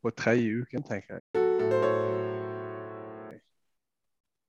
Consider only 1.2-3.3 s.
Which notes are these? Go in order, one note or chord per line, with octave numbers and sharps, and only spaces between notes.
F#3 F#4 A4
A2 A4
C5
A2 A4 C#5
F#3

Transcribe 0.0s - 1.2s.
på tredje uken, tenker